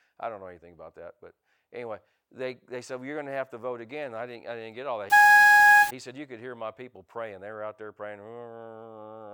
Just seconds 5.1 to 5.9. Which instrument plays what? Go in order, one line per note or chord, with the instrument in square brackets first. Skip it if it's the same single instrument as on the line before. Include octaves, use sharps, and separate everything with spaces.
[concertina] G#5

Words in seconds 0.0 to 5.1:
I don't know anything about that. But anyway, they, they said, well, you're going to have to vote again. I didn't, I didn't get all that.